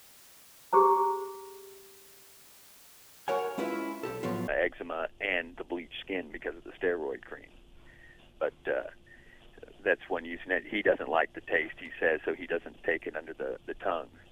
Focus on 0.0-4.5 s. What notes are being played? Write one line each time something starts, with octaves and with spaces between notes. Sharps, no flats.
G4 G#4 C5 A#5
F#4 A#4 C#5 F#5 G#5
G#3 C#4 E4 F4 B4 E5
B1 G4 A4
A2 F3 F#3 B3 F4